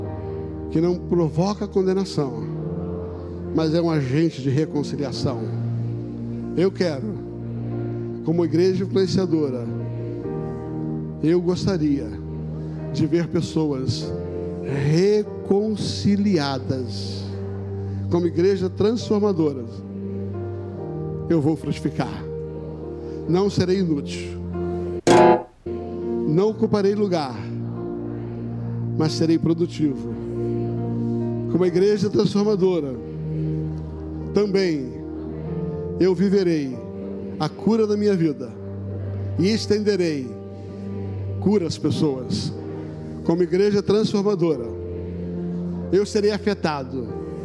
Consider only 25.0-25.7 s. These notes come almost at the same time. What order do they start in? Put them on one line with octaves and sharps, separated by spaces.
F3 B2 A3 G#3